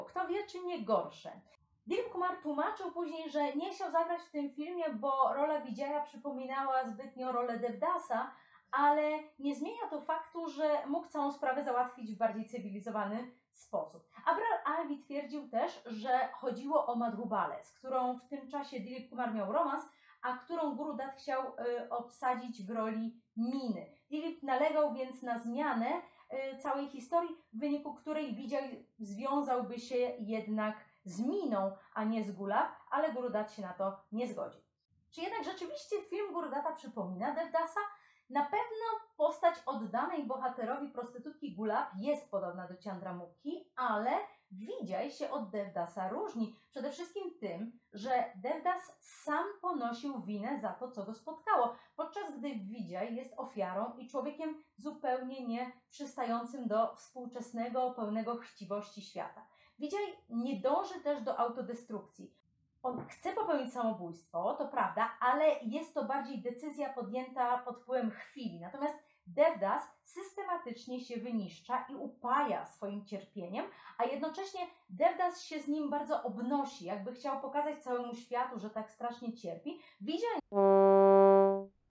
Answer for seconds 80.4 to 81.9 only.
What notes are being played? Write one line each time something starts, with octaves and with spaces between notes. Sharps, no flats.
G3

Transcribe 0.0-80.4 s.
Kto wie, czy nie gorsze. Dilip Kumar tłumaczył później, że nie chciał zagrać w tym filmie, bo rola Widziaja przypominała zbytnio rolę Devdasa, ale nie zmienia to faktu, że mógł całą sprawę załatwić w bardziej cywilizowany sposób. Abrar Albi twierdził też, że chodziło o Madhubale, z którą w tym czasie Dilip Kumar miał romans, a którą Guru Dat chciał y, obsadzić w roli Miny. Dilip nalegał więc na zmianę y, całej historii, w wyniku której widział związałby się jednak z Miną, a nie z Gulab, ale Gurudat się na to nie zgodzi. Czy jednak rzeczywiście film Gurudata przypomina Devdasa? Na pewno postać oddanej bohaterowi prostytutki Gulab jest podobna do Chandramukhi, ale Widziaj się od Devdasa różni. Przede wszystkim tym, że Devdas sam ponosił winę za to, co go spotkało, podczas gdy Widziaj jest ofiarą i człowiekiem zupełnie nie przystającym do współczesnego, pełnego chciwości świata. Widziaj nie dąży też do autodestrukcji. On chce popełnić samobójstwo, to prawda, ale jest to bardziej decyzja podjęta pod wpływem chwili. Natomiast Devdas systematycznie się wyniszcza i upaja swoim cierpieniem, a jednocześnie Devdas się z nim bardzo obnosi, jakby chciał pokazać całemu światu, że tak strasznie cierpi. Widziaj